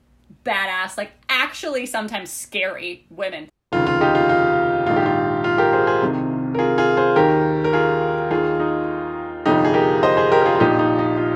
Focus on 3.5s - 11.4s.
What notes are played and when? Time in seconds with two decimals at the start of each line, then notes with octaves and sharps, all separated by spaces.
3.72 F1 D#2 C#3 F4
3.86 F4
4.01 D#4 G4
4.15 F4
4.29 F4
4.86 A#1 G#2 D#3 F4
4.96 G4
5.06 F4
5.44 F4
5.58 G4 A#4
5.73 G#4 C5
5.87 G#4 C5
6.02 C2 C3 D#3
6.55 A#4
6.59 F4 G#4
6.78 F4 G#4
6.97 G#4 C5
7.16 D#2 D#3 G4 A#4
7.64 A#4
7.73 F4 G#4
8.31 D#2 D#3 F4 G#4
8.60 D#4
9.46 G1 F2 C3 F3 D#4 G4
9.65 G#4
9.74 G4 A#4
10.03 C5 D#5
10.17 G#4 C5
10.31 G4 A#4
10.41 A#4
10.45 F4 G#4
10.56 F4
10.60 A#1 A#2 F3 D#4 G4
10.79 D#4
10.99 D#4
11.17 F4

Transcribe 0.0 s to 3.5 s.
badass, like actually sometimes scary women.